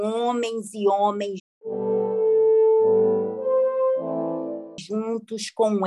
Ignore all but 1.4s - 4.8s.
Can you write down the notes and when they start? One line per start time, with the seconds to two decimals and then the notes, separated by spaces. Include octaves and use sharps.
1.64 B2 G3 B3 A4
2.80 A2 G3 B3
3.37 C5
3.95 E3 A3 C4 D5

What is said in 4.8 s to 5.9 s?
juntos com